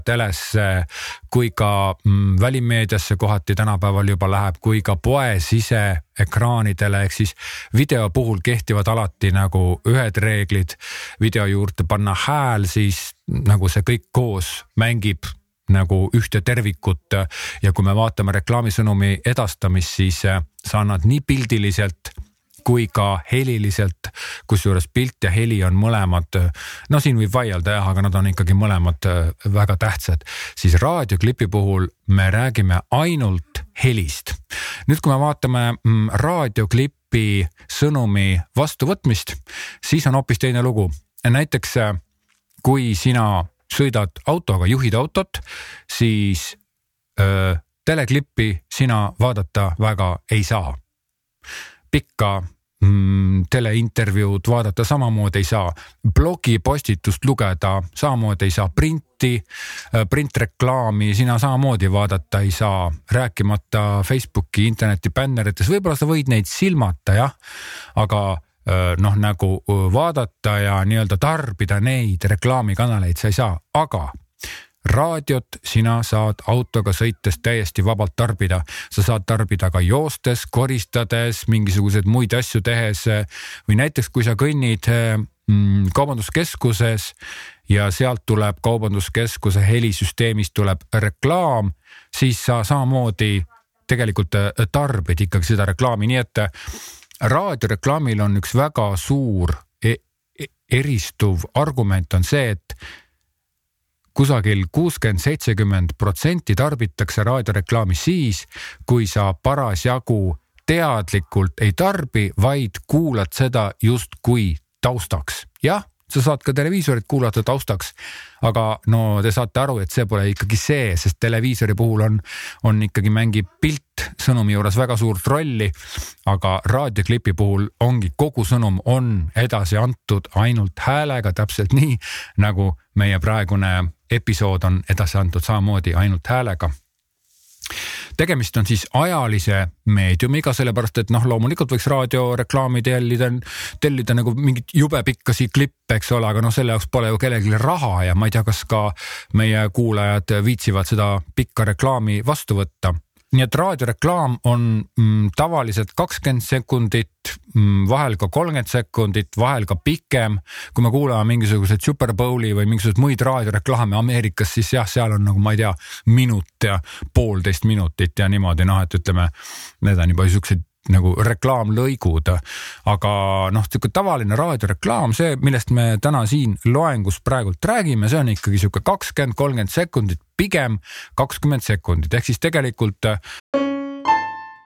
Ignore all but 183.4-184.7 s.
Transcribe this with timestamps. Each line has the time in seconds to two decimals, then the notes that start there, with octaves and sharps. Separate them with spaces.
183.54 C#4
184.05 A5 C6